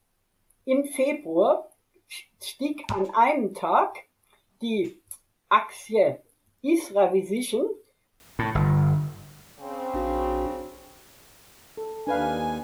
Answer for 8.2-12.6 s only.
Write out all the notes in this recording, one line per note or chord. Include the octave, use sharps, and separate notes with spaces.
A2
G1
C#3 C4
A#1 D4 F#4
A4
D#2 D4 B4 F5 G#5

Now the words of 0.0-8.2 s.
Im Februar stieg an einem Tag die Aktie Isra-Vision